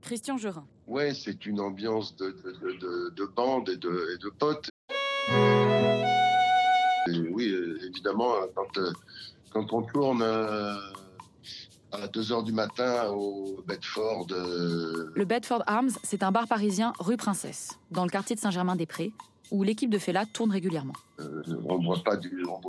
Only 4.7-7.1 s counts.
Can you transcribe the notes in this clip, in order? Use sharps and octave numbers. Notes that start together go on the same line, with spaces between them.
C#5
B2 G#3 B3
E5
F#5